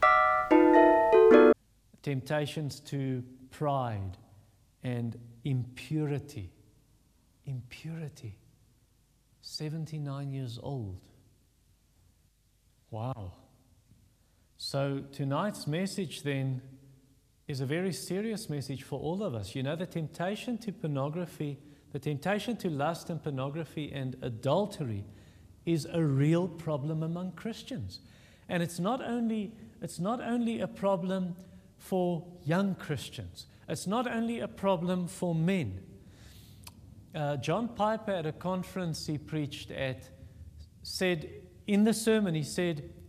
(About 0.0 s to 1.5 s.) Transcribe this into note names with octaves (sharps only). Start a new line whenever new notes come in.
D#5 F#5 D6 E6 F6 B6
D#4 F4 B4 D#5 A5
A#4 E5 A5 A#6
F#4 A4
B3 D#4 F4 A4 A#4 D5